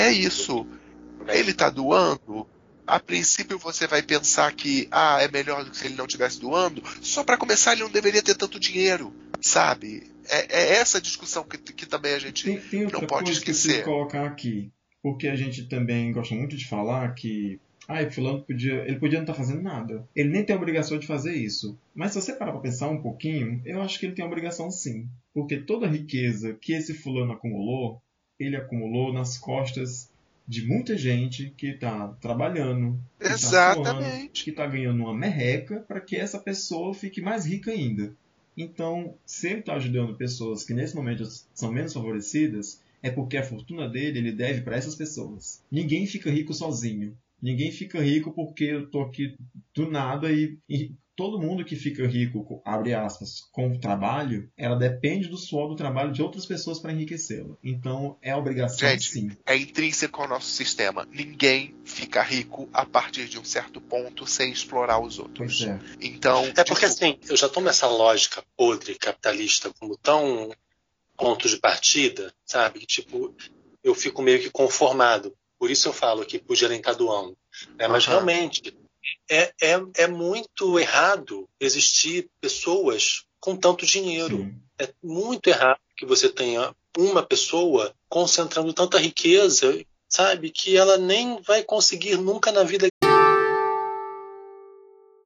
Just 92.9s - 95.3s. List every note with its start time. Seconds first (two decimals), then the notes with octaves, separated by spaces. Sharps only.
93.02 G4 A4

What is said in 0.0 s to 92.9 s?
é isso. Ele está doando. A princípio você vai pensar que ah, é melhor do que se ele não estivesse doando. Só para começar, ele não deveria ter tanto dinheiro, sabe? É, é essa discussão que, que também a gente tem, tem não pode esquecer. Que colocar aqui, porque a gente também gosta muito de falar que ah, fulano podia, ele podia não estar tá fazendo nada. Ele nem tem a obrigação de fazer isso. Mas se você parar para pensar um pouquinho, eu acho que ele tem a obrigação sim, porque toda a riqueza que esse fulano acumulou, ele acumulou nas costas de muita gente que está trabalhando, que tá está ganhando uma merreca para que essa pessoa fique mais rica ainda. Então, se ele está ajudando pessoas que nesse momento são menos favorecidas, é porque a fortuna dele ele deve para essas pessoas. Ninguém fica rico sozinho. Ninguém fica rico porque eu tô aqui do nada e, e todo mundo que fica rico, abre aspas, com o trabalho, ela depende do suor do trabalho de outras pessoas para enriquecê-lo. Então é obrigação Gente, sim. É intrínseco ao nosso sistema. Ninguém fica rico a partir de um certo ponto sem explorar os outros. Pois é. Então. É porque tipo... assim, eu já tomo essa lógica podre capitalista como tão ponto de partida, sabe? Que tipo, eu fico meio que conformado. Por isso eu falo que podia nem estar doando. Né? Mas uhum. realmente é, é, é muito errado existir pessoas com tanto dinheiro. Sim. É muito errado que você tenha uma pessoa concentrando tanta riqueza, sabe, que ela nem vai conseguir nunca na vida